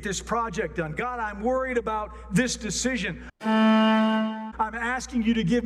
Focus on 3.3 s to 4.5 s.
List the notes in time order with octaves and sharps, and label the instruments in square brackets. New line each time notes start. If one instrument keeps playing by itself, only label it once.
[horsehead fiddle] A3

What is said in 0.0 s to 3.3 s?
this project done. God, I'm worried about this decision.